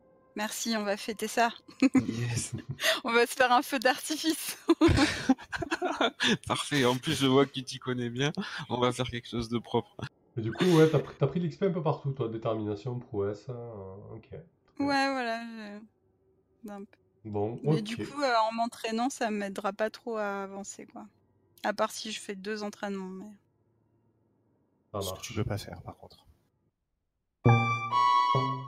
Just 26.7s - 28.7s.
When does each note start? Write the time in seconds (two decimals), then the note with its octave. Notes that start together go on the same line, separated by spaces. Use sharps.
27.46 A#2 G5 D6
27.92 B5 C#6
28.35 C3